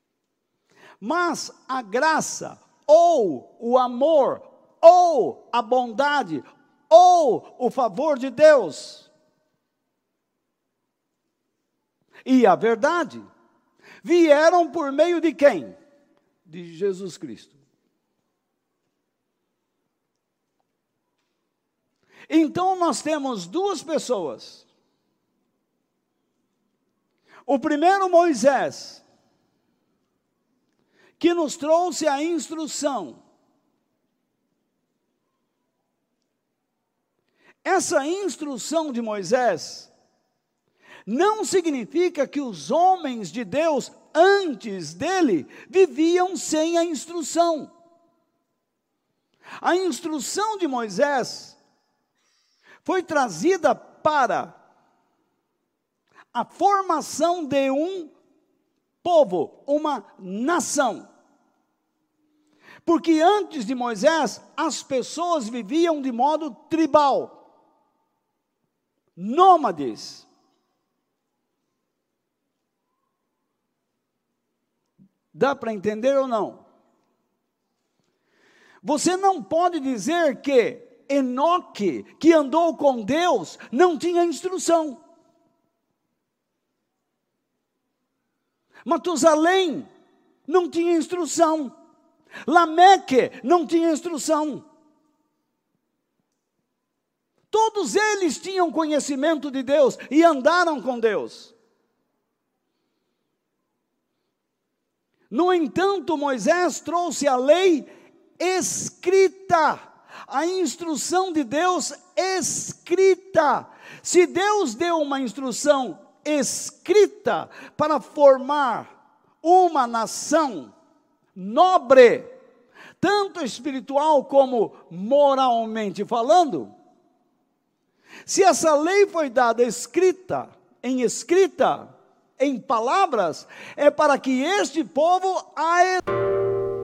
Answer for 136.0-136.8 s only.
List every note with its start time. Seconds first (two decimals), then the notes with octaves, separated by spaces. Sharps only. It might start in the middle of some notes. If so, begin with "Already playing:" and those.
136.07 A#2 C4 G4 D5